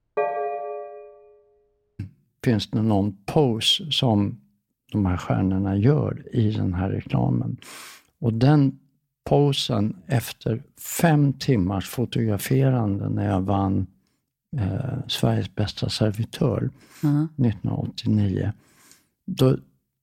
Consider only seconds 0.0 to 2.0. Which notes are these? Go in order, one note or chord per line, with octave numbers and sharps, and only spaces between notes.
G#4 D5 F5 A5